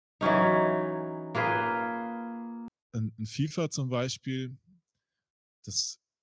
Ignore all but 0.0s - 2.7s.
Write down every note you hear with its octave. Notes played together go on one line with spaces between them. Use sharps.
E3 F#3 C#4 D#4
A#3 F4 G#4 B4